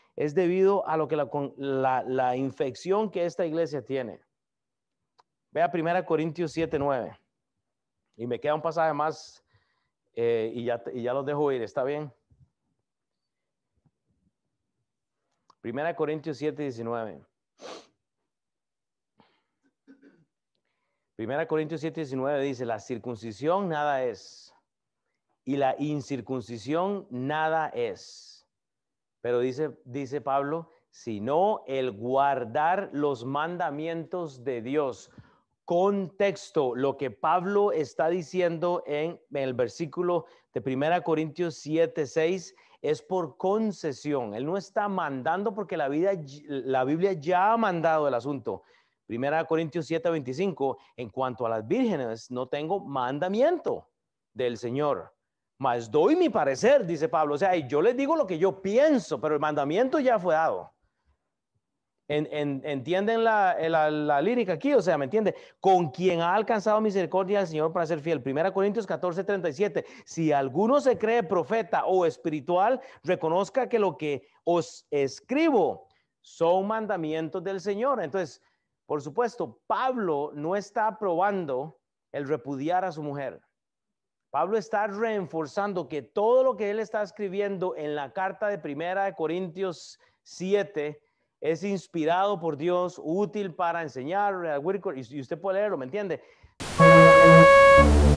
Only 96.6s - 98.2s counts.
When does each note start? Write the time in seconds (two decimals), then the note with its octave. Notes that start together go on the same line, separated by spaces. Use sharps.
96.79 E3 C#5
97.77 D2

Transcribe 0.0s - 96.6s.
es debido a lo que la, infección que esta iglesia tiene. Vea 1 Corintios 7, 9. Y me queda un pasaje más eh, y, ya, y los dejo ir, ¿está bien? 1 Corintios 7, 19. 1 Corintios 7, 19 dice, la circuncisión nada es, y la incircuncisión nada es. Pero dice, dice Pablo, sino el guardar los mandamientos de Dios. Contexto, lo que Pablo está diciendo en, el versículo de 1 Corintios 7, 6 es por concesión. Él no está mandando porque la, Biblia ya ha mandado el asunto. Primera Corintios 7, 25, en cuanto a las vírgenes, no tengo mandamiento del Señor, mas doy mi parecer, dice Pablo. O sea, yo les digo lo que yo pienso, pero el mandamiento ya fue dado. ¿Entienden la, lírica aquí? O sea, ¿me entiende? Con quien ha alcanzado misericordia el Señor para ser fiel. Primera Corintios 14, 37. Si alguno se cree profeta o espiritual, reconozca que lo que os escribo son mandamientos del Señor. Entonces, por supuesto, Pablo no está aprobando el repudiar a su mujer. Pablo está reforzando que todo lo que él está escribiendo en la carta de Primera de Corintios 7 es inspirado por Dios, útil para enseñar, y usted puede leerlo, ¿me entiende?